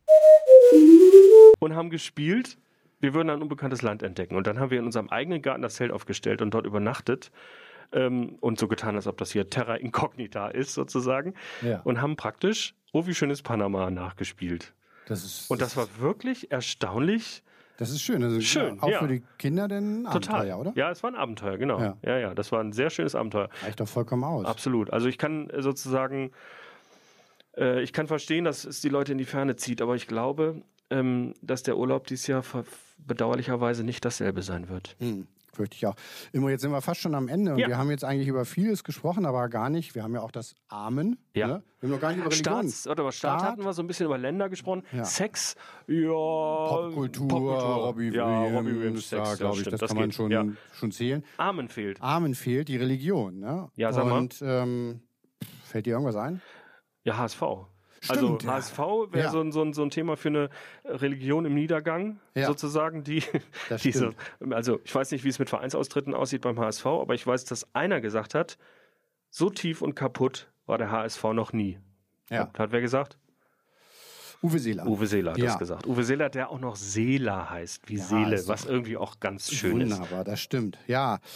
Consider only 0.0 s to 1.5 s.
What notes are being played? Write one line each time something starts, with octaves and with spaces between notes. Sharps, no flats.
D#5
D#5
C5
B4
D#4
E4
F#4
G4
G4
A4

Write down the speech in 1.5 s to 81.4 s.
und haben gespielt, wir würden ein unbekanntes Land entdecken. Und dann haben wir in unserem eigenen Garten das Zelt aufgestellt und dort übernachtet ähm, und so getan, als ob das hier Terra Incognita ist sozusagen. Ja. Und haben praktisch Oh, wie schön ist Panama nachgespielt. Das ist, Und das war wirklich erstaunlich das ist schön. Also Schön, Auch ja. für die Kinder denn ein total. Abenteuer, oder? Ja, es war ein Abenteuer, genau. Ja. Ja. ja, das war ein sehr schönes Abenteuer. Reicht doch vollkommen aus. Absolut. Also ich kann äh, sozusagen, äh, ich kann verstehen, dass es die Leute in die Ferne zieht, aber ich glaube, ähm, dass der Urlaub dieses Jahr bedauerlicherweise nicht dasselbe sein wird. Hm. Fürchte ich auch. Immer jetzt sind wir fast schon am Ende und Ja. wir haben jetzt eigentlich über vieles gesprochen, aber gar nicht. Wir haben ja auch das Amen. Ja. Ne? Wir haben noch gar nicht über Religion. Staats, oder über Staat, Staat. hatten wir so ein bisschen über Länder gesprochen. Ja. Sex, ja. Popkultur, Robbie ja, Williams, Robbie Williams, da Sex, glaube ich, stimmt, das, kann man geht. schon, Ja. schon zählen. Amen fehlt. Amen fehlt, die Religion. Ne? Ja, sag mal. Und ähm, fällt dir irgendwas ein? Ja, HSV. Stimmt, also. HSV wäre Ja. so, ein, so, so ein Thema für eine Religion im Niedergang, Ja. sozusagen, die diese, also ich weiß nicht, wie es mit Vereinsaustritten aussieht beim HSV, aber ich weiß, dass einer gesagt hat, so tief und kaputt war der HSV noch nie. Ja. Hat wer gesagt? Uwe Seeler. Uwe Seeler hat Ja. das gesagt. Uwe Seeler, der auch noch Seela heißt, wie Seele, ist was irgendwie auch ganz schön ist. Wunderbar, das stimmt. Ja,